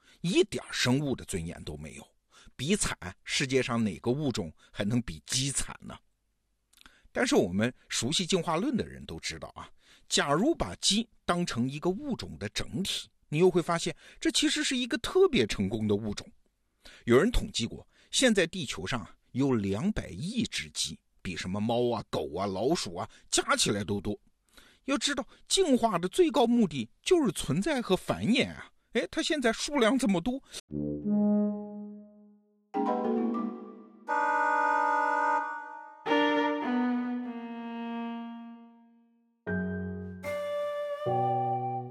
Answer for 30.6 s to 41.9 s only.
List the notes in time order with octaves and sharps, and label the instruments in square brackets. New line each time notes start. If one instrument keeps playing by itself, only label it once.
[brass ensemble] D2
G#3
[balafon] G#3 A#3 C#4 D#4 G#4 G5
G4 B4 D#5 F#5 B5 C6
A#3 F#4 A4
A3 B3 E4
G#3 D#4 D6
[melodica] D4 D#4 B4
[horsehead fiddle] D4 A#4
B3
A#3
[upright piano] F#2 G#4 G6
[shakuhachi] D5 [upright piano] C7
[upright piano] B2 F#4 [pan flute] G5